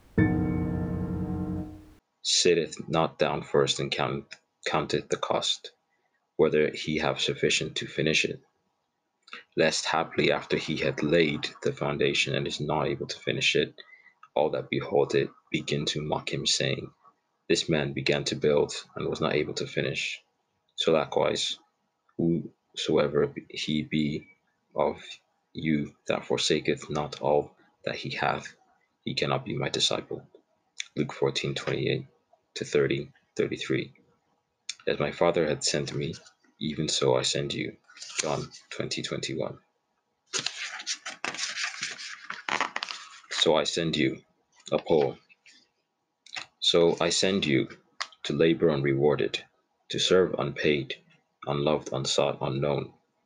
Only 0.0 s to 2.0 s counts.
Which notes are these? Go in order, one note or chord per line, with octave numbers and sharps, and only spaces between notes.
F#1 B1 F2 B2 A6 C#7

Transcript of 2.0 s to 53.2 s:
sitteth not down first and count, counteth the cost, whether he have sufficient to finish it? Lest haply after he had laid the foundation and is not able to finish it, all that behold it begin to mock him, saying, This man began to build and was not able to finish. So likewise, whosoever he be of you that forsaketh not all that he hath, he cannot be my disciple. Luke 14 28 to 30 33. As my Father had sent me, even so I send you. John 20 21. So I send you a poem. So I send you to labor unrewarded, to serve unpaid, unloved, unsought, unknown,